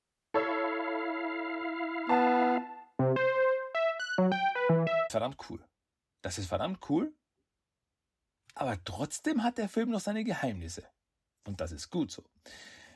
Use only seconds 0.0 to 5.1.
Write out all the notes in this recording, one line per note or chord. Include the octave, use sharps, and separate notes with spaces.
E4 A4 C#5 F5 E6
B3 A5
C3
C5
E5
F#6
F#3
G5
B4
E3
E5